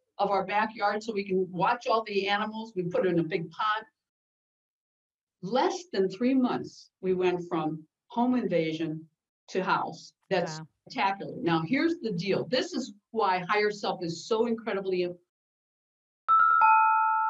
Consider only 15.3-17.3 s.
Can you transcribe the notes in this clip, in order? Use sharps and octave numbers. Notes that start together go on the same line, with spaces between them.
E6
F6
E6
A5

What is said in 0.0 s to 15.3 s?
of our backyard so we can watch all the animals. We put it in a big pot. Less than three months, we went from home invasion to house. That's wow. spectacular. Now, here's the deal this is why higher self is so incredibly